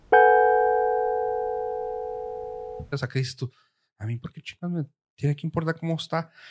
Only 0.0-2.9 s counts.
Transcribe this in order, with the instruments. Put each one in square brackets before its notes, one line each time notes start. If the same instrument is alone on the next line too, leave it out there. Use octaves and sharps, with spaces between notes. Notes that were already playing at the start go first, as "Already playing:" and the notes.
[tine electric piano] A4 B4 F#5 G#5 G6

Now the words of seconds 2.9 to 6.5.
O sea, que dices tú, a mí, ¿por qué chicas me tiene que importar cómo está,